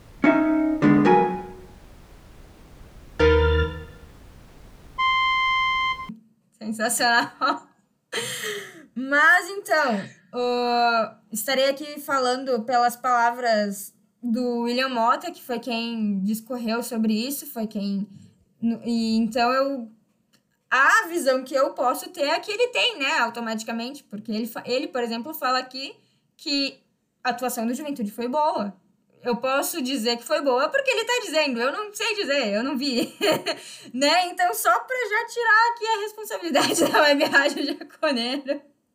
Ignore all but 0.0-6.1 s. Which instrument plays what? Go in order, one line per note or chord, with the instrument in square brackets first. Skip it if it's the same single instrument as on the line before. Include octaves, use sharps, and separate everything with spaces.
[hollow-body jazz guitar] C#4 D#4 E5
D3 G#3 B3
F2 F#3 A#4 B4 G#5
[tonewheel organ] D#2 F6 A6 [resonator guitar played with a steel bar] D#4 A#4 B4
[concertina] C6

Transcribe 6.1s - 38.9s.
Sensacional. Mas então, uh, estarei aqui falando pelas palavras do William Mota, que foi quem discorreu sobre isso, foi quem. E então eu. A visão que eu posso ter é que ele tem, né, automaticamente, porque ele, ele por exemplo, fala aqui que a atuação do Juventude foi boa. Eu posso dizer que foi boa porque ele tá dizendo, eu não sei dizer, eu não vi. né? Então, só pra já tirar aqui a responsabilidade da Web Rádio Jaconeiro